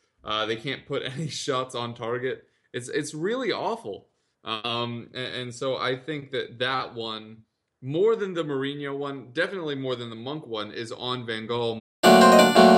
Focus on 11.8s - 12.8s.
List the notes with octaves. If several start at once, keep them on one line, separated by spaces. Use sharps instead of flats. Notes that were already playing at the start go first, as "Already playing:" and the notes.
A#2 F#3 A3 D4 D5
C4 C5
D#5
D4 D5
A#2 F#3 A3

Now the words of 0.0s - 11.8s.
Uh, they can't put any shots on target. It's it's really awful. Um, and, and, so I think that that one, more than the Mourinho one, definitely more than the Monk one, is on Van Gaal